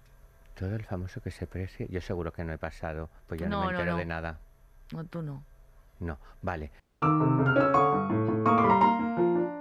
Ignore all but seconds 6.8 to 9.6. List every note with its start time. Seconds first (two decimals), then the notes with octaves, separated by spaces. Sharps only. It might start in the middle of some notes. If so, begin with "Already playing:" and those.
7.02 D#3 D6 E6
7.20 C3
7.38 C#3
7.46 F6
7.56 C#4 E6
7.74 D3 C#6 D#6
7.92 G2
8.10 A2
8.28 A2
8.46 A#3 C#6 D#6
8.58 C6 D6
8.64 G3 B5
8.70 A#5 C6
8.81 A#3 A#5 C6
8.99 A#3
9.17 F3
9.35 D4